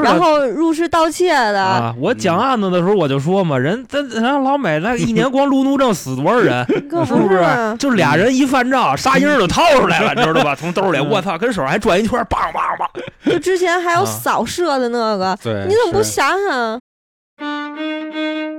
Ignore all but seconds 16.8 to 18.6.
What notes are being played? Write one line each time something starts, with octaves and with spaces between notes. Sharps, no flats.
D4
D#4
D#4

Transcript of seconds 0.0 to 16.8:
然后入室盗窃的啊！我讲案子的时候我就说嘛，人咱咱老美那一年光路怒症死多少人，是不是？就俩人一犯照，沙鹰就掏出来了，你知道吧？从兜里，我操，跟手上还转一圈，梆梆梆。就之前还有扫射的那个，你怎么不想想？